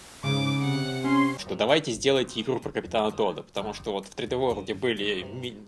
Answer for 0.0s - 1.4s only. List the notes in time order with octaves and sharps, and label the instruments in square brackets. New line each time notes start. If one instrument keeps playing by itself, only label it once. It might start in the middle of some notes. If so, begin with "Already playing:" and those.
[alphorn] G#2 [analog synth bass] C#3 [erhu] D6
[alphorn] C3 [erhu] F#5
[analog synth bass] C#4 [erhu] C6